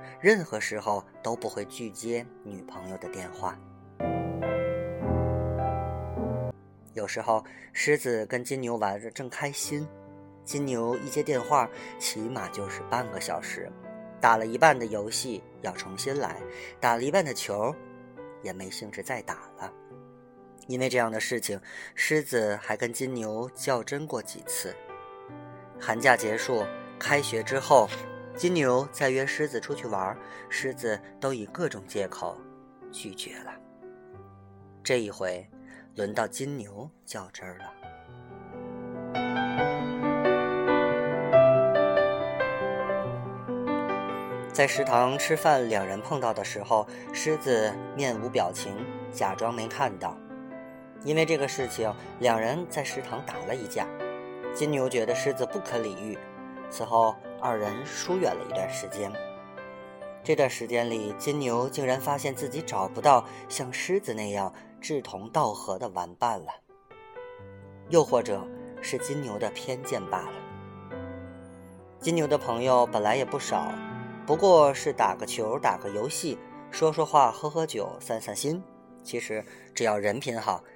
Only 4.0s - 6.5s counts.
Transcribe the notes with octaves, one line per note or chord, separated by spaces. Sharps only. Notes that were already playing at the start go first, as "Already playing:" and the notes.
Already playing: F2 C3 E3 G3 B3 D5 F5
C5 E5
E2 B2 G3 C4
E5 G5
B2 A3 C4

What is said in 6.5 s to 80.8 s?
有时候狮子跟金牛玩着正开心，金牛一接电话，起码就是半个小时，打了一半的游戏要重新来，打了一半的球，也没兴致再打了。因为这样的事情，狮子还跟金牛较真过几次。寒假结束，开学之后，金牛再约狮子出去玩，狮子都以各种借口拒绝了。这一回，轮到金牛较真儿了。在食堂吃饭，两人碰到的时候，狮子面无表情，假装没看到。因为这个事情，两人在食堂打了一架。金牛觉得狮子不可理喻，此后二人疏远了一段时间。这段时间里，金牛竟然发现自己找不到像狮子那样志同道合的玩伴了，又或者是金牛的偏见罢了。金牛的朋友本来也不少，不过是打个球、打个游戏、说说话、喝喝酒、散散心。其实只要人品好。